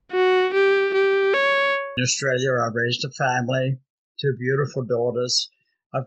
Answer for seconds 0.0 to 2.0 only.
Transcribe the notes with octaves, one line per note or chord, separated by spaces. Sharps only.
F#4
G4
G4
C#5